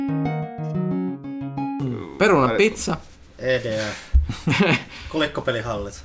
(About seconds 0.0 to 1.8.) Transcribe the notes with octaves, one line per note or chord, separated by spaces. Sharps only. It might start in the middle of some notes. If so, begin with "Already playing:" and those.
Already playing: C#4
D#3
A#3 F#5
A#3
D#3
F#3
C#4
C#3
C#4
C#3
C#4 G#5